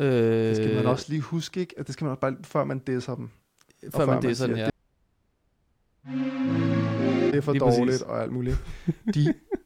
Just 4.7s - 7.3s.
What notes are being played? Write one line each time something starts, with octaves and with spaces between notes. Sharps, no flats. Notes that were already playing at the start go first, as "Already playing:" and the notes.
C#3 C4
A2 E3 A#3 C#5
C4 D#4 F4 G4 C#5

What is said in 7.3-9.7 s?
det er for lige dårligt præcis. og alt muligt. De